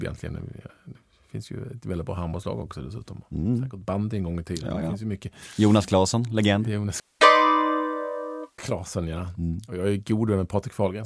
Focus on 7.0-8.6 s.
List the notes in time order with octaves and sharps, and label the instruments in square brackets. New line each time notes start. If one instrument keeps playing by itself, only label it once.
[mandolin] D#4 B4 D5 C6